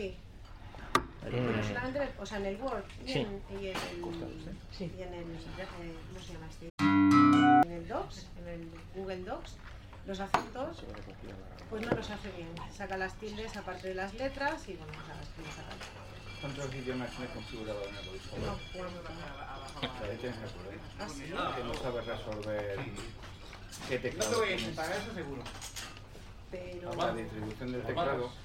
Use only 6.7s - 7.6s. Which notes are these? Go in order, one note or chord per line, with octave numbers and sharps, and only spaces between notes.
G2
C3
F#5